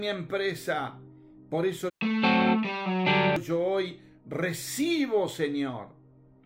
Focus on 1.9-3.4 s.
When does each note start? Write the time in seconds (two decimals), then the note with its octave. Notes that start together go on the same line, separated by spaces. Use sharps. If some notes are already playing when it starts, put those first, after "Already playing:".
2.03 A3
2.23 F#3 C4 F#4 A4
2.64 G3
2.85 F#3
3.06 D3 F#3 G3 D4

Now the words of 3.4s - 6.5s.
yo hoy recibo, Señor,